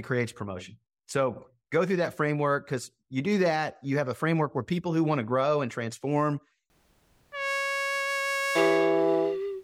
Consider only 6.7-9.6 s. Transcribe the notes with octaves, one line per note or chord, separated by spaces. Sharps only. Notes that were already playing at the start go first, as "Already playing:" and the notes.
C#5
E3 G4